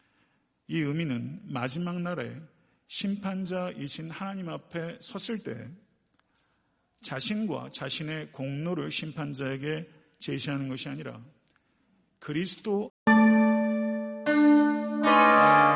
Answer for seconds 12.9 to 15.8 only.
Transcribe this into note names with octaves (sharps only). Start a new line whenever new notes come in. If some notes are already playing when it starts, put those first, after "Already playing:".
A3 D5
D4
G#3 C#4 D#4 B4 D5
D3 A#3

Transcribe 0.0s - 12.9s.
이 의미는 마지막 날에 심판자이신 하나님 앞에 섰을 때 자신과 자신의 공로를 심판자에게 제시하는 것이 아니라 그리스도